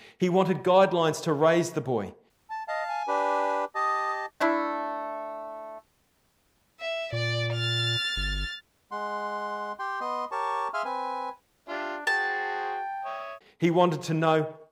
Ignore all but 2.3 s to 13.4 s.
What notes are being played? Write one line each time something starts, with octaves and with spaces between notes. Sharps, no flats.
A5
D#5 F5 A5
G#5
D4 G4 B4
G4 D#5 A5 D#6
A3 D4 E4
E5
A#2 D5
F6 A6
G1
G#3 F#5 C6
G4 G5 C6
B3 D#5 C6
G4 A#4 C#5 A5 C#6
G#4 E5 F5 G#5 C6 F6
C4 B4 G#5
D4 F4 G4 E5
F#4 G#4 C5 G5 A5
C#5 E5 D#6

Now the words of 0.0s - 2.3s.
He wanted guidelines to raise the boy.